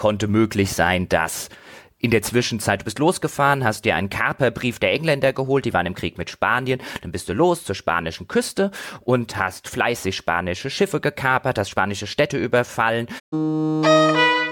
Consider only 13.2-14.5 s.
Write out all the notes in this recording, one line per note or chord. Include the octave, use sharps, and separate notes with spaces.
D#3
D#5
B4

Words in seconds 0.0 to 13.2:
konnte möglich sein, dass in der Zwischenzeit, du bist losgefahren, hast dir einen Kaperbrief der Engländer geholt, die waren im Krieg mit Spanien, dann bist du los zur spanischen Küste und hast fleißig spanische Schiffe gekapert, hast spanische Städte überfallen,